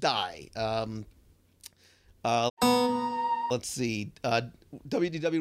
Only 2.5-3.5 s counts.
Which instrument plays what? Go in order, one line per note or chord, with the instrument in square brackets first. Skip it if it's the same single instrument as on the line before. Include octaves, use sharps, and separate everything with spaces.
[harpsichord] B3 [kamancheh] A#5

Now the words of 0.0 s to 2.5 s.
die. Um, uh,